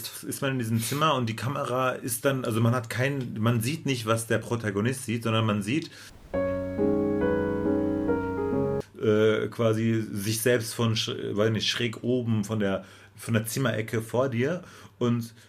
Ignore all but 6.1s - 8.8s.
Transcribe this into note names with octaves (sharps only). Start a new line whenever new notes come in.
F#2 C#5
D#3 G#3 C#4
F#2 B4
D#3 G#3 C#4
F#2 A#4
G#4
C#3 G#3 C#4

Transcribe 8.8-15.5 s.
äh, quasi sich selbst von, weiß nicht, schräg oben von der, von der Zimmerecke vor dir und